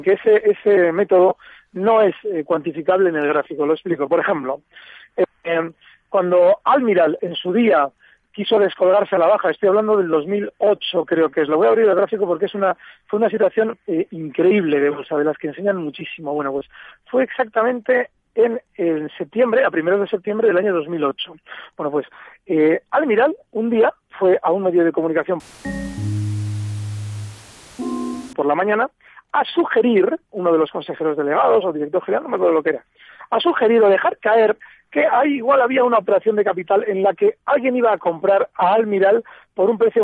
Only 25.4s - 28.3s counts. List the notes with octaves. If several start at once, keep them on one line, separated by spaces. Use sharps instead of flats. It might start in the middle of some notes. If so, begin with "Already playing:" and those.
A1 G3 C#4 A#6
G#2
B3 C4 D#4 F4 G#4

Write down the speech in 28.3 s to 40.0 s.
por la mañana a sugerir, uno de los consejeros delegados o director general, no me acuerdo lo que era, ha sugerido dejar caer que ahí igual había una operación de capital en la que alguien iba a comprar a Almiral por un precio